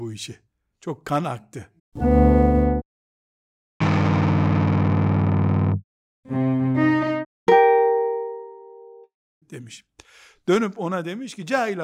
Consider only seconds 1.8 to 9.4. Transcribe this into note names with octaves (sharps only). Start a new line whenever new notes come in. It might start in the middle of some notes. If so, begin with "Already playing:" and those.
D2 B3
G2 D#3
C3
D#4
G4 A#4